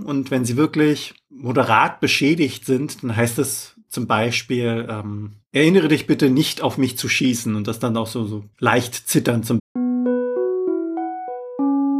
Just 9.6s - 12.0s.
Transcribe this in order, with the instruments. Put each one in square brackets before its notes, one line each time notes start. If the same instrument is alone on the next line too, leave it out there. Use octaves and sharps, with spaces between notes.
[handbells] B3
B4
F#4
E4
F#5
B4
C#4